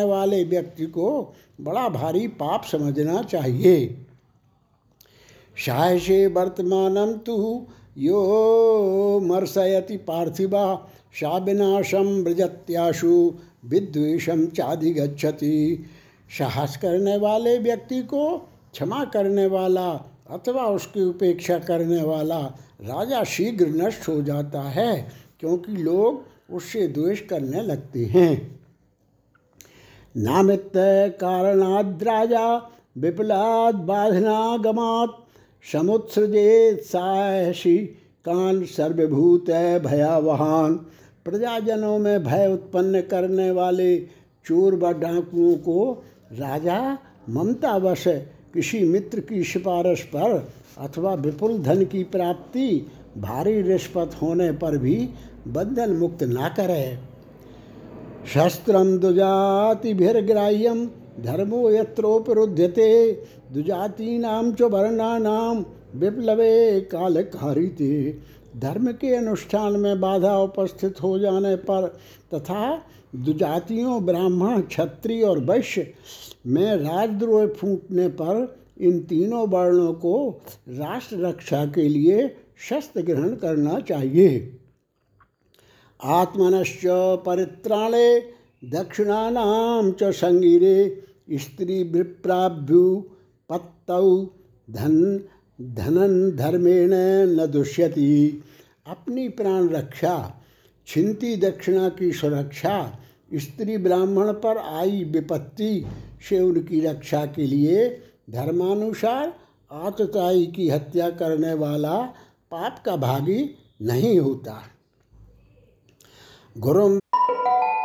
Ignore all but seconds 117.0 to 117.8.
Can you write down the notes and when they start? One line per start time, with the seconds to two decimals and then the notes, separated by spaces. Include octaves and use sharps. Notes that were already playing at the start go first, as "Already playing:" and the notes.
117.13 B5
117.29 B4
117.46 F#5
117.62 A5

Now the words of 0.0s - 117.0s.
वाले व्यक्ति को बड़ा भारी पाप समझना चाहिए। साहसे वर्तमान तो यो मर्शयति पार्थिवा सा विनाशम ब्रजत्याशु विद्वेशम चादि गच्छति साहस करने वाले व्यक्ति को क्षमा करने वाला अथवा उसकी उपेक्षा करने वाला राजा शीघ्र नष्ट हो जाता है, क्योंकि लोग उससे द्वेष करने लगते हैं। नामित कारणाद राजा, विपलाद बाधनागमात समुत्सृजेत साहसी कान सर्वभूत भयावहान। प्रजाजनों में भय उत्पन्न करने वाले चोर व डाकुओं को राजा ममतावश किसी मित्र की सिफारिश पर अथवा विपुल धन की प्राप्ति भारी रिश्वत होने पर भी बंधन मुक्त ना करे। शस्त्रम दुजातिभिर्ग्राह्यम धर्मो यत्रोपरुध्यते दुजातीनाम च वर्णानाम विप्लवे कालकारिते। धर्म के अनुष्ठान में बाधा उपस्थित हो जाने पर तथा दुजातियों ब्राह्मण, क्षत्रिय और वैश्य में राजद्रोह फूटने पर इन तीनों वर्णों को राष्ट्र रक्षा के लिए शस्त्र ग्रहण करना चाहिए। आत्मनश्च परित्राणे दक्षिणानाम च संगीरे स्त्री विप्राभ्यु पत्तौ धन, धनन धर्मेण न दुष्यति। अपनी प्राण रक्षा, छिंती दक्षिणा की सुरक्षा, स्त्री ब्राह्मण पर आई विपत्ति से उनकी रक्षा के लिए धर्मानुसार आतताई की हत्या करने वाला पाप का भागी नहीं होता। गुरुम